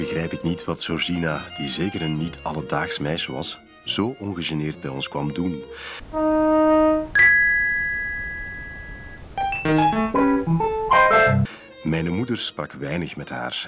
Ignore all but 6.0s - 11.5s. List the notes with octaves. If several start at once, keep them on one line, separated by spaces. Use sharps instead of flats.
D#4
G#6 B6
G5
E7
D#3
G#5
A3
C#4 G4 B4
E3
A4
C5 D#5 F5 G5 B5 C6
A4 C5 D5 E5 F5 A5
C2 G2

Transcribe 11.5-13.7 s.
Mijn moeder sprak weinig met haar